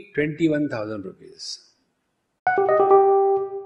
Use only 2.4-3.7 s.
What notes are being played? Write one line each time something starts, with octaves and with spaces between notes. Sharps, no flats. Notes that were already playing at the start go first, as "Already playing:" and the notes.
F#5
G4
D#5
G4
G4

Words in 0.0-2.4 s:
twenty one thousand rupees